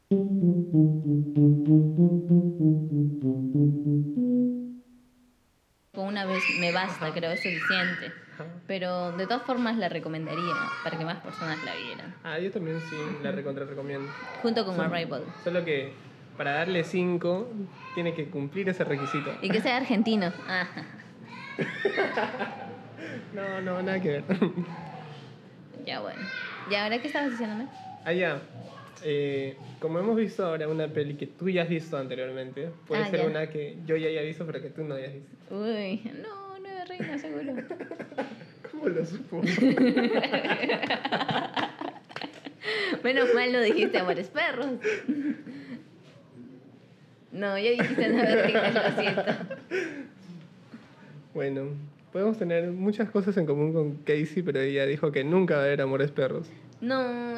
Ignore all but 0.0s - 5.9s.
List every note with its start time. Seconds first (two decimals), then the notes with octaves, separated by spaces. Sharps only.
0.11 G3
0.42 F3
0.74 D#3
1.05 D3
1.37 D3
1.67 D#3
1.98 F3
2.30 F3
2.60 D#3
2.92 D3
3.23 C3
3.54 D3
3.85 D3
4.17 B3